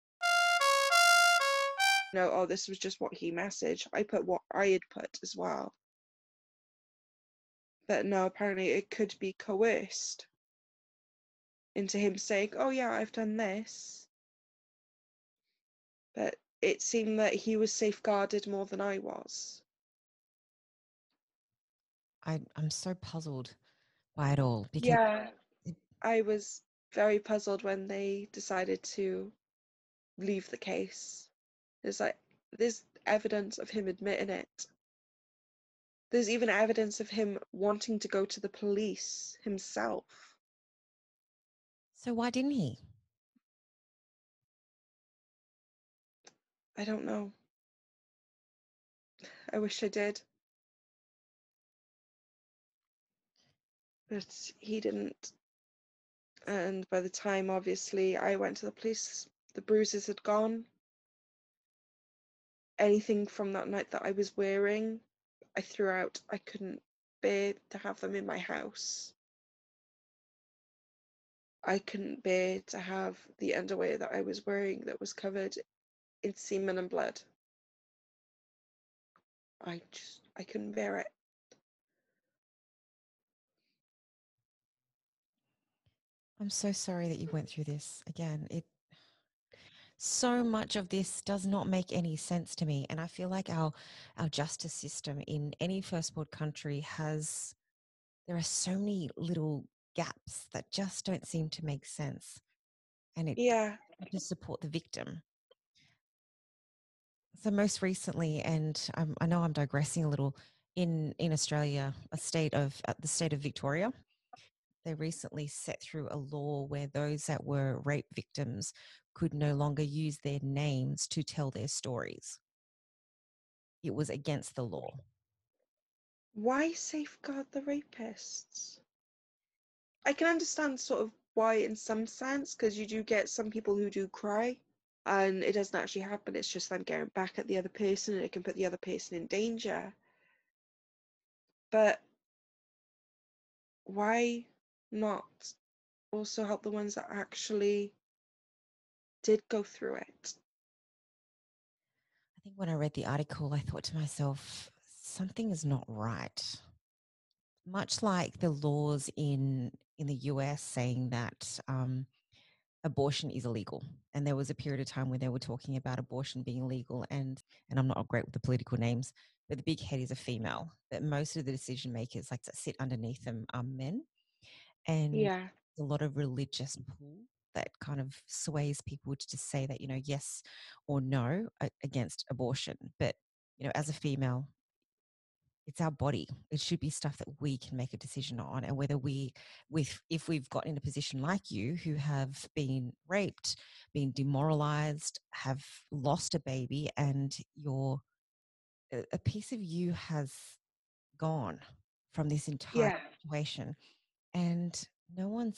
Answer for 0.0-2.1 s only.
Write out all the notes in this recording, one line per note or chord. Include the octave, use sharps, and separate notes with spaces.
F5
C#5
F5
C#5
G5